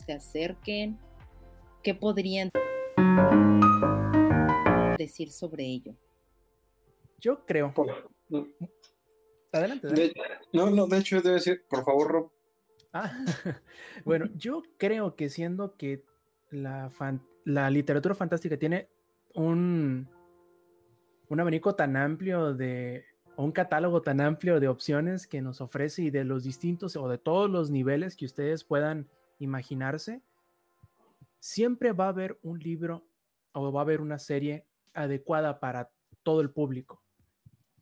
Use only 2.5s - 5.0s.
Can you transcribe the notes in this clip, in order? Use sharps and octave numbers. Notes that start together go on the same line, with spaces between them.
C5
F#3
G1
G#2
D#6
G#1
D#4
D#2
B5
A#1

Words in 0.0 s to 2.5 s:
se acerquen? ¿Qué podrían